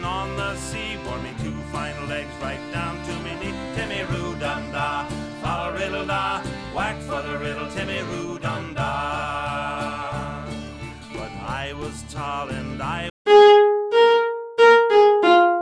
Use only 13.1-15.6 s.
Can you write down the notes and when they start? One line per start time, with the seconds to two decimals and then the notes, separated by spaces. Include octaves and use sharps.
13.27 G#4
13.92 A#4
14.58 A#4
14.90 G#4
15.23 F4